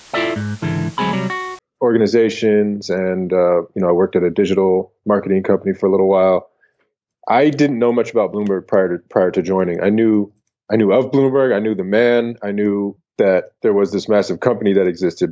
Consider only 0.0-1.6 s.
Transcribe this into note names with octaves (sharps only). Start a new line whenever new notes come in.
E4 F4 G#4 A4 D5 E5
G#2
C#2 G#2 D3 E3
D2 F#3 G#3 C4 G#4 B5
C3 F#3 G3
F#4